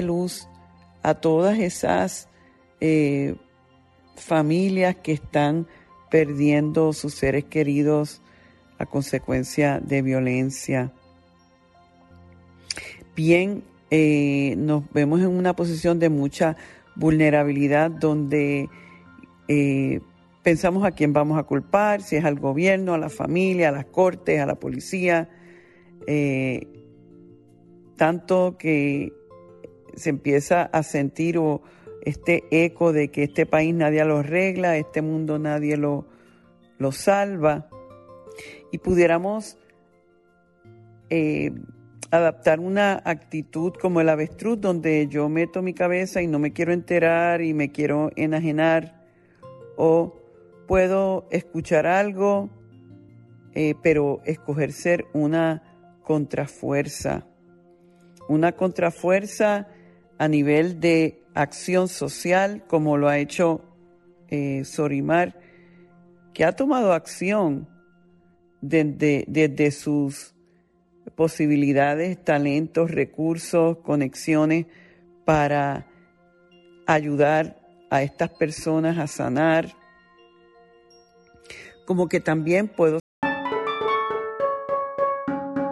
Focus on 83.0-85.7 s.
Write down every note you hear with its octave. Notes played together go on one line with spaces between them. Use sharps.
C#4 A5
B5
A4
D6
A4
C#6
A4
C#5
C#5
C#5
C#4
C#4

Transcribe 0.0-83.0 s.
luz a todas esas eh, familias que están perdiendo sus seres queridos a consecuencia de violencia. Bien, eh, nos vemos en una posición de mucha vulnerabilidad donde pensamos a quién vamos a culpar, si es al gobierno, a la familia, a las cortes, a la policía, eh, tanto que se empieza a sentir este eco de que este país nadie lo arregla, este mundo nadie lo, lo salva, y pudiéramos eh, adaptar una actitud como el avestruz, donde yo meto mi cabeza y no me quiero enterar y me quiero enajenar, o puedo escuchar algo, eh, pero escoger ser una contrafuerza. Una contrafuerza a nivel de acción social, como lo ha hecho eh, Sorimar, que ha tomado acción desde, desde sus posibilidades, talentos, recursos, conexiones para ayudar a estas personas a sanar, como que también puedo